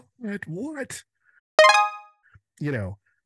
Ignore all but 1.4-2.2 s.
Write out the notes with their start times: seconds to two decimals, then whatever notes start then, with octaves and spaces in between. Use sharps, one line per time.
1.59 D#5
1.64 C6
1.69 G#5
1.74 D#6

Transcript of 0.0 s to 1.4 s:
what what?